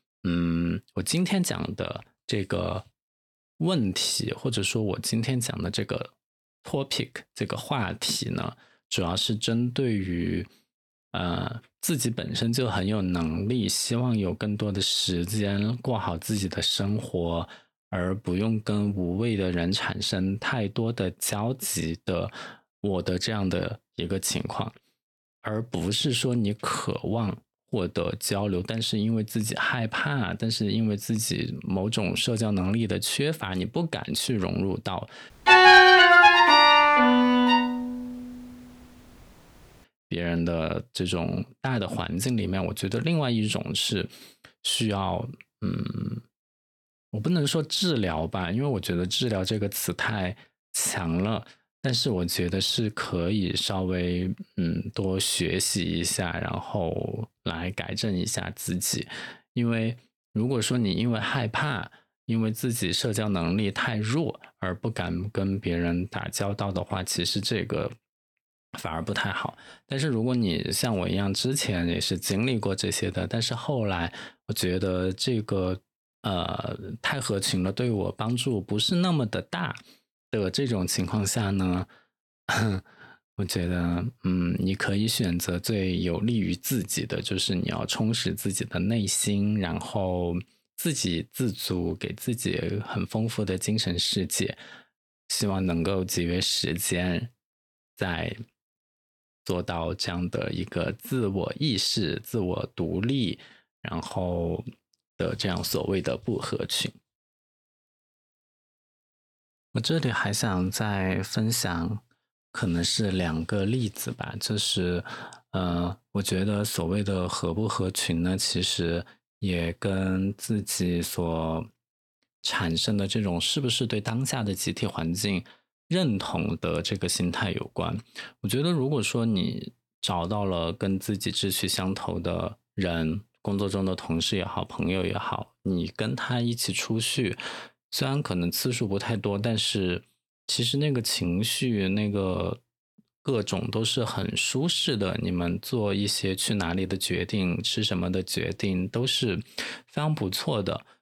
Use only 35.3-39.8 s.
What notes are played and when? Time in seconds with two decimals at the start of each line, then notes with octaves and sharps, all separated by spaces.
35.47 F#4 A5
35.64 G#5
35.72 G5
35.85 G5
35.97 F4 F#5
36.09 F5
36.22 G#5
36.34 A#5
36.47 D4 A#5
36.96 B3
37.47 A#5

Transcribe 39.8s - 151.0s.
别人的这种大的环境里面。我觉得另外一种是需要，嗯，我不能说治疗吧，因为我觉得治疗这个词太强了。但是我觉得是可以稍微嗯多学习一下，然后来改正一下自己。因为如果说你因为害怕，因为自己社交能力太弱而不敢跟别人打交道的话，其实这个反而不太好。但是如果你像我一样，之前也是经历过这些的，但是后来我觉得这个呃太合群了，对我帮助不是那么的大。的这种情况下呢，我觉得，嗯，你可以选择最有利于自己的，就是你要充实自己的内心，然后自给自足，给自己很丰富的精神世界，希望能够节约时间，在做到这样的一个自我意识、自我独立，然后的这样所谓的不合群。我这里还想再分享，可能是两个例子吧。就是，呃，我觉得所谓的合不合群呢，其实也跟自己所产生的这种是不是对当下的集体环境认同的这个心态有关。我觉得，如果说你找到了跟自己志趣相投的人，工作中的同事也好，朋友也好，你跟他一起出去。虽然可能次数不太多，但是其实那个情绪、那个各种都是很舒适的。你们做一些去哪里的决定、吃什么的决定，都是非常不错的。